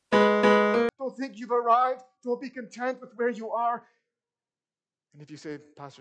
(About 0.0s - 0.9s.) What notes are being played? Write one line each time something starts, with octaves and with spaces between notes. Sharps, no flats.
G#3 B4
G#3 B4
A#3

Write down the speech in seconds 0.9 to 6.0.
Don't think you've arrived. Don't be content with where you are. And if you say, Pastor,